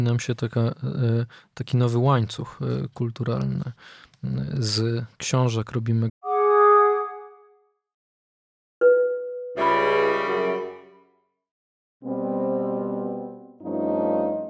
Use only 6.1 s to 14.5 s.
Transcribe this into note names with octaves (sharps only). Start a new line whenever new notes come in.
G#4 F#5 D6 D#6
B4
C#2 C#3 G3 E5 B5
F#2 G#4
B2 G3 B3 C4
G2 F3 A3 C#4 D#4 F4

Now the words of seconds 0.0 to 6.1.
nam się taka, e, taki nowy łańcuch e, kulturalny. Z książek robimy